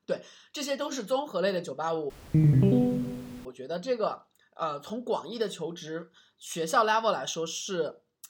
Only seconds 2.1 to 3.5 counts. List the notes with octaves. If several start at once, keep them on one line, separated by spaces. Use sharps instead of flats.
D#3
D3
C3
G3
B3